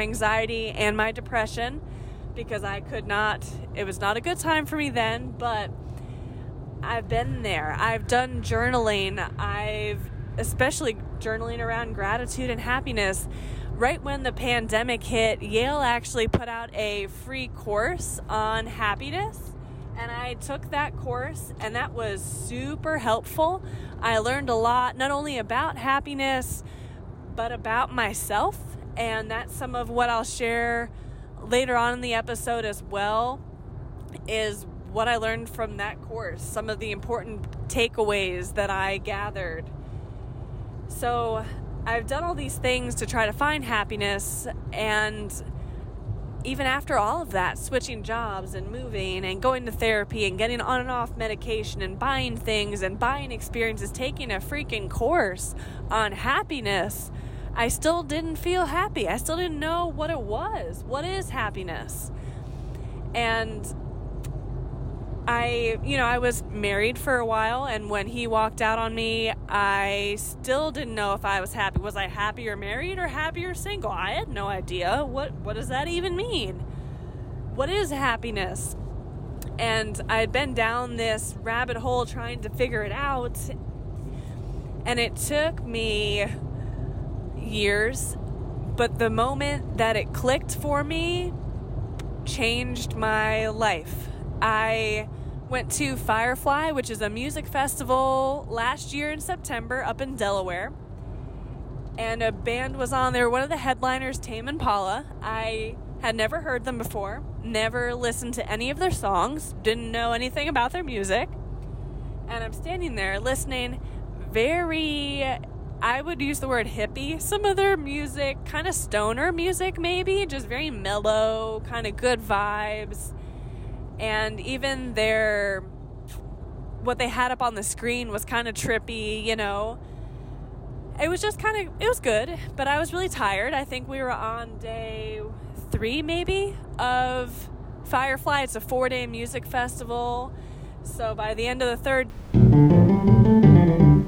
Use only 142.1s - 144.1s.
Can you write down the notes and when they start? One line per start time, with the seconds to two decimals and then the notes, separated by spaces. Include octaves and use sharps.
142.34 B1 A2
142.52 D3
142.70 A1 A2 F3
142.89 G3
143.07 B1 A2 G3
143.25 A3
143.43 G1 G2 D3 G3
143.55 F3
143.67 E3
143.80 D2 D3 G3